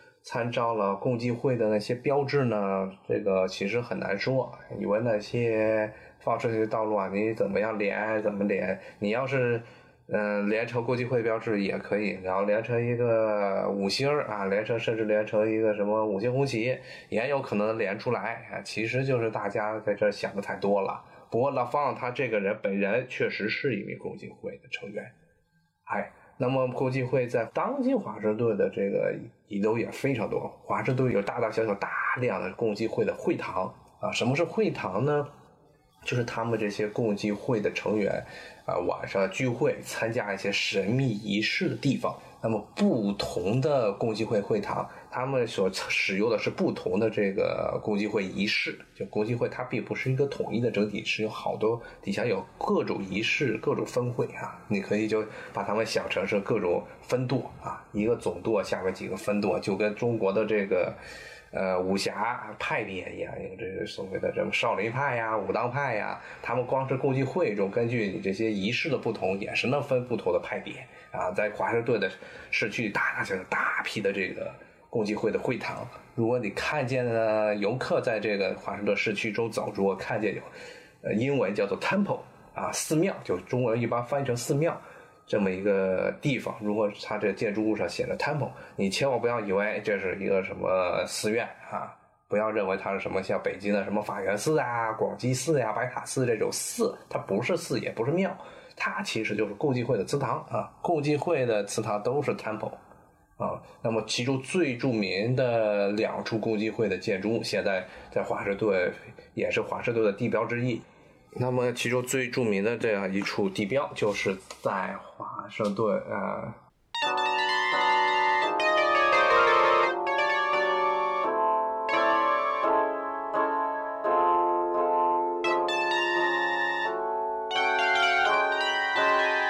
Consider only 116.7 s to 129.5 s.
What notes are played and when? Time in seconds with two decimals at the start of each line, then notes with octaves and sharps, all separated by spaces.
116.94 A#5
117.02 F#3 B3 D4 A5
117.17 A5
117.26 A#5
117.38 B5
117.49 C6
117.72 F#3 B3 D4 B5
117.81 A#5
117.89 B5
118.08 A#5
118.42 F3 A#3 D#4 G#4 A5
118.60 D#5
118.77 D5
118.95 C#5
119.12 F3 A#3 D#4 G#4 C5
119.30 A#4
119.47 A4
119.65 A4
119.83 F#3 A#3 D4 G4 C5
120.07 C#5
120.18 D5
120.29 C#5
120.52 F#3 A#3 D4 G4 D5
121.23 A3 C4 E4
121.89 C#5
121.93 A3 C4 E4 D5
122.63 G#3 C#4 E4 A4
123.34 G#3 C#4 E4 A4
124.04 G#3 C4 F4 A4
124.74 G#3 C4 F4 A4
125.44 F3 G#3 C#4 E5
125.68 A5
125.91 A#5
126.15 F3 G#3 C#4
126.85 A3 C#4 F#4
127.51 F#5
127.55 A3 C#4 F#4 G5
127.79 F5
127.95 G5
128.02 F#5
128.25 G#3 C#4 F#4 G5
128.52 A#5
128.61 B5
128.95 G#3 C#4 F#4 A5
129.19 G#5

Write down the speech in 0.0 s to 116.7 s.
参照了共济会的那些标志呢？这个其实很难说。你问那些放射性的道路啊，你怎么样连？怎么连？你要是。嗯，连成国际会标志也可以，然后连成一个五星啊，连成甚至连成一个什么五星红旗，也有可能连出来啊。其实就是大家在这想的太多了。不过老方他这个人本人确实是一名共济会的成员，哎，那么共济会在当今华盛顿的这个遗留也非常多。华盛顿有大大小小大量的共济会的会堂啊。什么是会堂呢？就是他们这些共济会的成员啊，晚上聚会参加一些神秘仪式的地方。那么不同的共济会会堂，他们所使用的是不同的这个共济会仪式。就共济会它并不是一个统一的整体，是有好多底下有各种仪式、各种分会啊。你可以就把它们想成是各种分舵啊，一个总舵下面几个分舵，就跟中国的这个。呃，武侠派别一样，有这个所谓的什么少林派呀、武当派呀，他们光是共济会中，根据你这些仪式的不同，也是能分不同的派别啊。在华盛顿的市区，大就是大批的这个共济会的会堂。如果你看见了游客在这个华盛顿市区中走，如果看见有，呃，英文叫做 temple 啊，寺庙，就中文一般翻译成寺庙。这么一个地方，如果它这建筑物上写着 temple，你千万不要以为这是一个什么寺院啊，不要认为它是什么像北京的什么法源寺啊、广济寺呀、白塔寺这种寺，它不是寺，也不是庙，它其实就是共济会的祠堂啊。共济会的祠堂都是 temple 啊。那么其中最著名的两处共济会的建筑物，现在在华盛顿也是华盛顿的地标之一。那么，其中最著名的这样一处地标，就是在华盛顿啊，